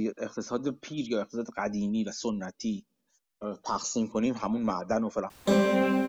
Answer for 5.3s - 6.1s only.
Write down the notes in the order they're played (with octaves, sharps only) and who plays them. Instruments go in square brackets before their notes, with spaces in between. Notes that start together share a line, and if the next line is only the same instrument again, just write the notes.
[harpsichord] G3 [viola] C4